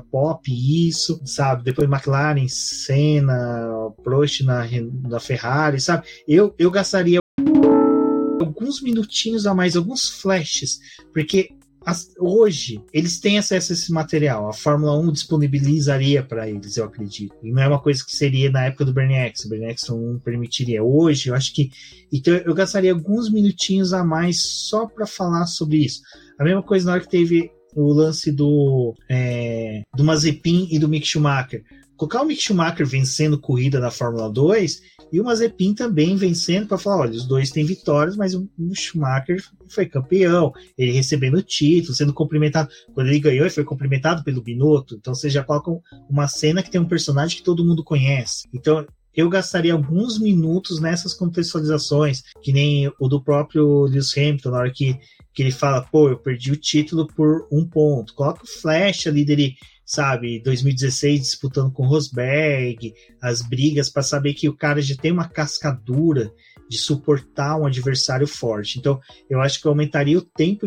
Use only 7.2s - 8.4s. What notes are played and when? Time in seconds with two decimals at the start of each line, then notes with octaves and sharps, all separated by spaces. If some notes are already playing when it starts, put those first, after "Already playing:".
7.38 C#4
7.46 D#4
7.55 C#4
7.63 A4
7.71 B3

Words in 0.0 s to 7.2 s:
pop, isso, sabe? Depois McLaren, Senna, Prost na, na Ferrari, sabe? Eu, eu gastaria